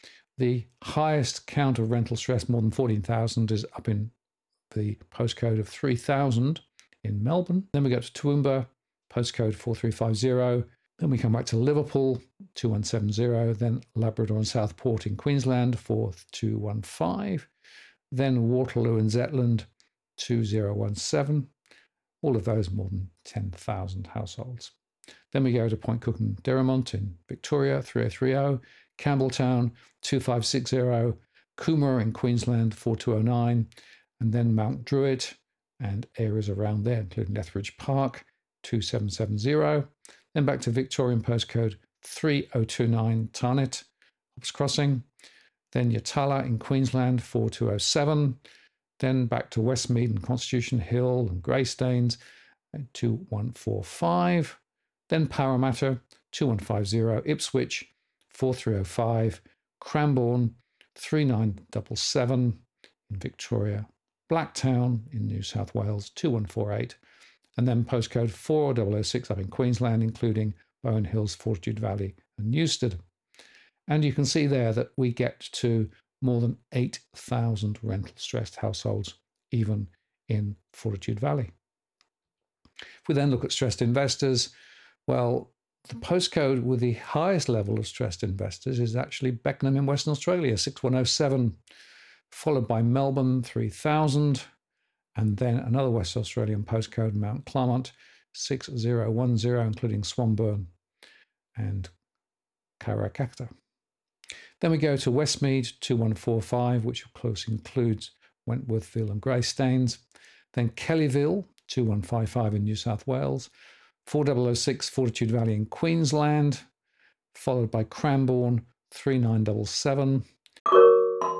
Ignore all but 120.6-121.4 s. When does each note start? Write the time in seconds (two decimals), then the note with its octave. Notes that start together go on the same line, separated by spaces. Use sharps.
120.66 D6
120.72 F#4 A#4 C#5 C#6
121.21 C6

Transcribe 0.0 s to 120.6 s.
The highest count of rental stress, more than 14,000, is up in the postcode of 3000 in Melbourne. Then we go to Toowoomba, postcode 4350. Then we come back to Liverpool, 2170. Then Labrador and Southport in Queensland, 4215. Then Waterloo and Zetland, 2017. All of those more than 10,000 households. Then we go to Point Cook and Derrimut in Victoria, 3030. Campbelltown, 2560. Coomera in Queensland, 4209. And then Mount Druitt and areas around there, including Lethbridge Park, 2770. Then back to Victorian postcode 3029 Tarneit, Hoppers Crossing. Then Yatala in Queensland 4207. Then back to Westmead and Constitution Hill and Greystanes 2145. Then Parramatta 2150. Ipswich 4305. Cranbourne 3977 in Victoria. Blacktown in New South Wales 2148 and then postcode 4006 up in Queensland, including Bowen Hills, Fortitude Valley, and Newstead. And you can see there that we get to more than 8,000 rental stressed households, even in Fortitude Valley. If we then look at stressed investors, well, the postcode with the highest level of stressed investors is actually Beckenham in Western Australia, 6107, followed by Melbourne, 3000, and then another West Australian postcode, Mount Claremont 6010, including Swanbourne and Karrakatta. Then we go to Westmead 2145, which of course includes Wentworthville and Greystanes. Then Kellyville 2155 in New South Wales, 4006 Fortitude Valley in Queensland, followed by Cranbourne 3977.